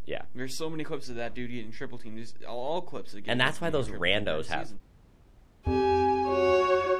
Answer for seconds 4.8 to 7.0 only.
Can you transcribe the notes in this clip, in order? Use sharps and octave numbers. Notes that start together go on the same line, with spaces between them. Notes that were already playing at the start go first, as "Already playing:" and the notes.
F2 G4 G#5
F#4 C#5